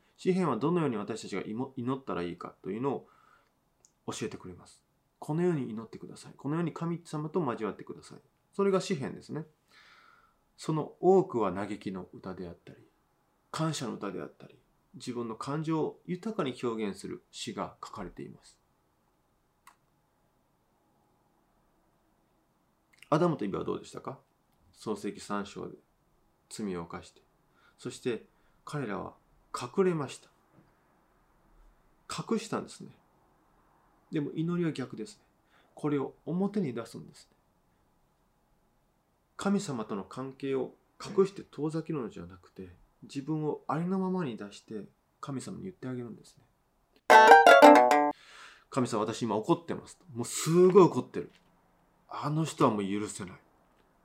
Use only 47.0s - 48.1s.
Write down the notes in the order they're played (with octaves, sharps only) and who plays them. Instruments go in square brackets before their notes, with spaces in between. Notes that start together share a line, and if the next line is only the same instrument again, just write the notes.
[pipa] B2 A3 E5 A5
A#4 G5
C#5 E5 F5
A#3 C4 D4
B2
D3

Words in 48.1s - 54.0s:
神様、私今怒ってますもうすごい怒ってる。あの人はもう許せない。